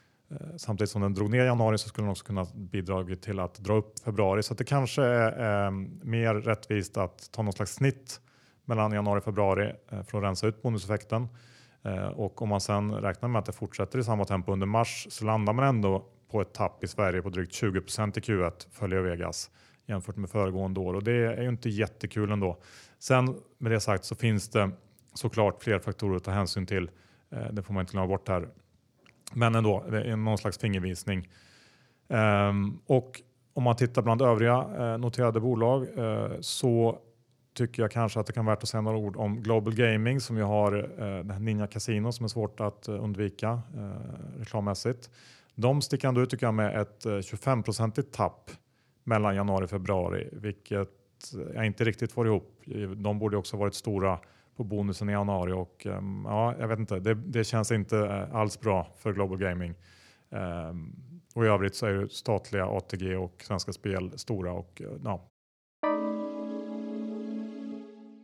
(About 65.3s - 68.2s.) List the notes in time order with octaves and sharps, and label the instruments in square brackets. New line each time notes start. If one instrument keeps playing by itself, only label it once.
[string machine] A3 C#4 G#4 [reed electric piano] D#4 D5 B5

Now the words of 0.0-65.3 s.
Eh, samtidigt som den drog ner januari så skulle den också kunna bidra till att dra upp februari. Så det kanske är eh, mer rättvist att ta någon slags snitt mellan januari och februari eh, för att rensa ut bonuseffekten. Eh, och om man sen räknar med att det fortsätter i samma tempo under mars så landar man ändå på ett tapp i Sverige på drygt 20 i Q1 för Vegas jämfört med föregående år och det är ju inte jättekul ändå. Sen med det sagt så finns det såklart fler faktorer att ta hänsyn till. Eh, det får man inte glömma bort här. Men ändå, det är någon slags fingervisning. Um, och om man tittar bland övriga eh, noterade bolag eh, så tycker jag kanske att det kan vara värt att säga några ord om Global Gaming som ju har eh, Ninja Casino som är svårt att eh, undvika eh, reklammässigt. De sticker ändå ut tycker jag med ett eh, 25-procentigt tapp mellan januari och februari, vilket jag inte riktigt får ihop. De borde också varit stora på bonusen i januari och um, ja, jag vet inte, det, det, känns inte eh, alls bra för Global Gaming. Um, och i övrigt så är ju statliga ATG och Svenska Spel stora och uh, ja,